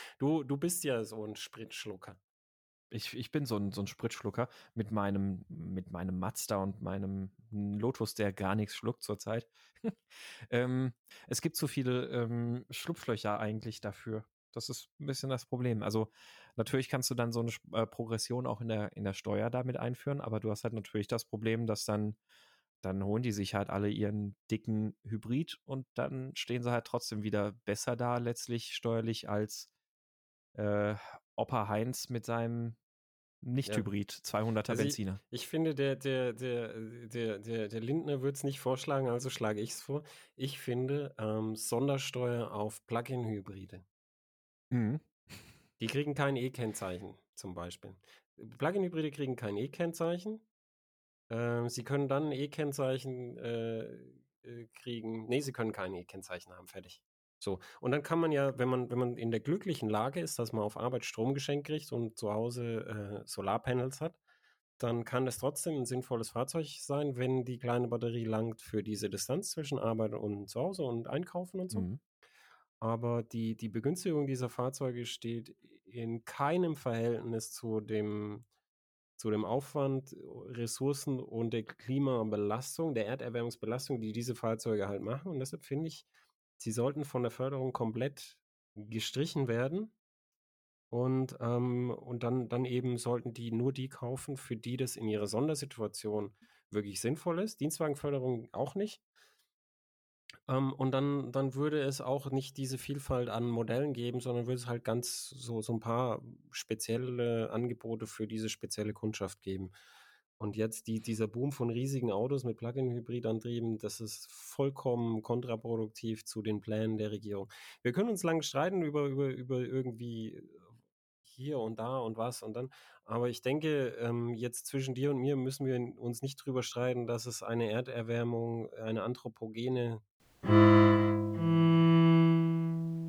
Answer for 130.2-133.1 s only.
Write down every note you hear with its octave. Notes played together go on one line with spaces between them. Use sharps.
G#2 E4
E3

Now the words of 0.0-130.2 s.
Du, du bist ja so ein Spritschlucker. Ich, ich bin so ein, so ein Spritschlucker mit meinem, mit meinem Mazda und meinem Lotus, der gar nichts schluckt zurzeit. ähm, es gibt zu viele ähm, Schlupflöcher eigentlich dafür. Das ist ein bisschen das Problem. Also natürlich kannst du dann so eine äh, Progression auch in der, in der Steuer damit einführen, aber du hast halt natürlich das Problem, dass dann, dann holen die sich halt alle ihren dicken Hybrid und dann stehen sie halt trotzdem wieder besser da letztlich steuerlich als äh, Opa Heinz mit seinem nicht-Hybrid, ja. 200er also Benziner. Ich, ich, finde, der, der, der, der, der, der Lindner wird es nicht vorschlagen, also schlage ich es vor. Ich finde ähm, Sondersteuer auf Plug-in-Hybride. Mhm. Die kriegen kein E-Kennzeichen, zum Beispiel. Plug-in-Hybride kriegen kein E-Kennzeichen. Ähm, sie können dann ein E-Kennzeichen äh, äh, kriegen. Nee, sie können kein E-Kennzeichen haben, fertig. So. Und dann kann man ja, wenn man, wenn man in der glücklichen Lage ist, dass man auf Arbeit Strom geschenkt kriegt und zu Hause äh, Solarpanels hat, dann kann es trotzdem ein sinnvolles Fahrzeug sein, wenn die kleine Batterie langt für diese Distanz zwischen Arbeit und zu Hause und Einkaufen und so. Mhm. Aber die, die Begünstigung dieser Fahrzeuge steht in keinem Verhältnis zu dem, zu dem Aufwand, Ressourcen und der Klimabelastung, der Erderwärmungsbelastung, die diese Fahrzeuge halt machen. Und deshalb finde ich, sie sollten von der Förderung komplett gestrichen werden. Und, ähm, und dann, dann eben sollten die nur die kaufen, für die das in ihrer Sondersituation wirklich sinnvoll ist. Dienstwagenförderung auch nicht. Ähm, und dann, dann würde es auch nicht diese Vielfalt an Modellen geben, sondern würde es halt ganz so, so ein paar spezielle Angebote für diese spezielle Kundschaft geben. Und jetzt die, dieser Boom von riesigen Autos mit Plug-in-Hybrid-Antrieben, das ist vollkommen kontraproduktiv zu den Plänen der Regierung. Wir können uns lang streiten über, über, über irgendwie hier und da und was und dann. Aber ich denke, ähm, jetzt zwischen dir und mir müssen wir uns nicht drüber streiten, dass es eine Erderwärmung, eine anthropogene